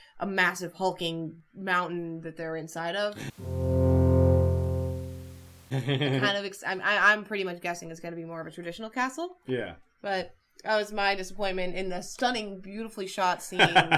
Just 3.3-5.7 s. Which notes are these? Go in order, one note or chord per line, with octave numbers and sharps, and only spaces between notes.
F2 C3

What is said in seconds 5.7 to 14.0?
kind of, ex- I'm, I, I'm pretty much guessing it's going to be more of a traditional castle. Yeah. But that was my disappointment in the stunning, beautifully shot scene